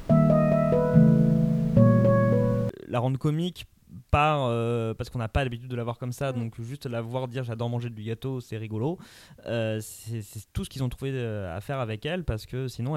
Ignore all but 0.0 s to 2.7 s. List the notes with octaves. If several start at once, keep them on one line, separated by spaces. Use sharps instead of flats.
D#3 G3 A#3 E5
D#5
E5
B4
C#3 E3 A3
A#2 G3 A#3 C#5
C#5
B4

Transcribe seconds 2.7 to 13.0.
la rendre comique par euh, parce qu'on n'a pas l'habitude de la voir comme ça, Mm. donc juste la voir dire j'adore manger du gâteau, c'est rigolo. Euh, c'est tout ce qu'ils ont trouvé euh, à faire avec elle parce que sinon